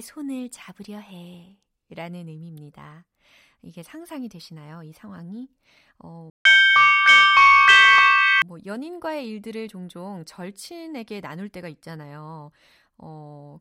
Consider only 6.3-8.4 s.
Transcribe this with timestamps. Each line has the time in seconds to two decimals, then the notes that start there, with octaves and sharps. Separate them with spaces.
6.45 G6 C#7 G7
6.76 D6
7.06 G6 C#7 G7
7.37 C#6
7.68 G6 B6 E7 G7
7.98 C#6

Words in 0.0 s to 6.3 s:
손을 잡으려 해. 라는 의미입니다. 이게 상상이 되시나요? 이 상황이? 어,